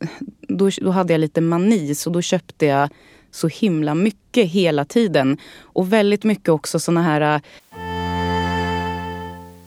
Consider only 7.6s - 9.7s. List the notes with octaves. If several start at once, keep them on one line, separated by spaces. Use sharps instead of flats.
F2 A4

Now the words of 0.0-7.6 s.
då, då hade jag lite mani. Så då köpte jag så himla mycket hela tiden. Och väldigt mycket också såna här,